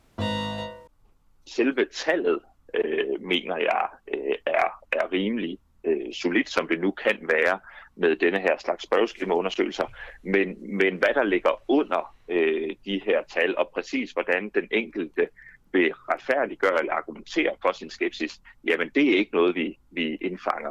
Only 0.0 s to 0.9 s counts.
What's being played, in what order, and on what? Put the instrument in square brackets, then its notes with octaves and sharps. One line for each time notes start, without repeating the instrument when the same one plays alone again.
[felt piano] G#1 [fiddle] B4 A#5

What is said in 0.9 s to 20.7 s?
selve tallet, øh, mener jeg, øh, er, er rimelig øh, solidt, som det nu kan være. Med denne her slags spørgeskemaundersøgelser, men, men hvad der ligger under øh, de her tal, og præcis hvordan den enkelte vil retfærdiggøre eller argumentere for sin skepsis, jamen det er ikke noget, vi, vi indfanger